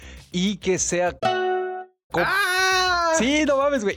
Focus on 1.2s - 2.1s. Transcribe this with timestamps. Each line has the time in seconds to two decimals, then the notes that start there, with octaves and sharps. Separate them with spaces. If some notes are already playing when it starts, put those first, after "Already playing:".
1.23 F#4 E5